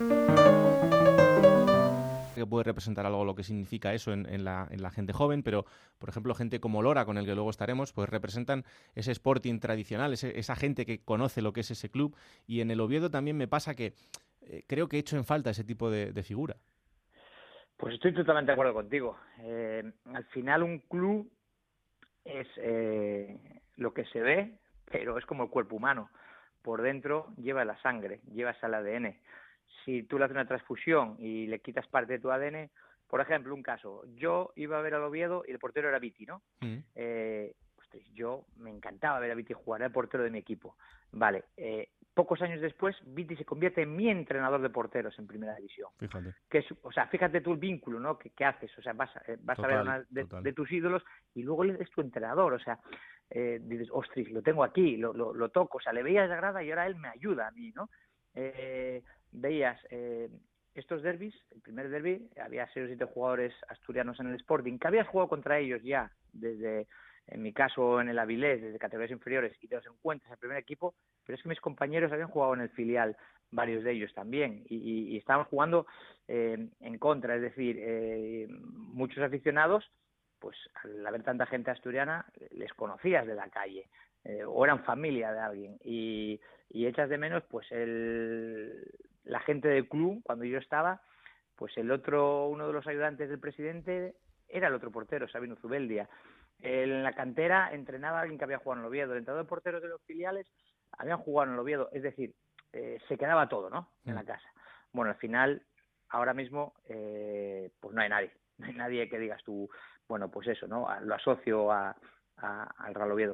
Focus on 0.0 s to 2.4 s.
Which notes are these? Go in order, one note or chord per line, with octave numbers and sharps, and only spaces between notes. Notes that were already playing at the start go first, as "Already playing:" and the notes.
Already playing: A#3
D4
D#3
D5
G#3 C#5
C#4
E3
D5
E3
C#5
D#3 C5
G3
C#5
B3
D5
C3